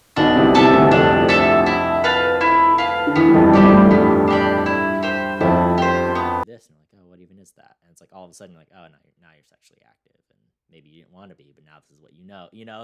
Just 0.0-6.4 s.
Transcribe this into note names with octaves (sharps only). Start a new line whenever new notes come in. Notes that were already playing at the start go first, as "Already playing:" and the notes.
B1 B2 D4
C2 C3
C2 C3 A4 E5 A5
D2 D3
F2 F3 D4
A4 E5 A5
E4
B4 F5 A5
E4
B4 F5 A5
D3
E2 E3 B3
G3
F2 F3
G2 G3 D4 G4 D5
A2 A3
G2 G3 B3
D4 G4 D5
E4
G4 C5
F2 F3 E4
G4 C5
B3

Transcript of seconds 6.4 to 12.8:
this. And we're like, oh, what even is that? And it's like all of a sudden, like, oh, now you're, now you're sexually active and maybe you didn't want to be, but now this is what you know, you know?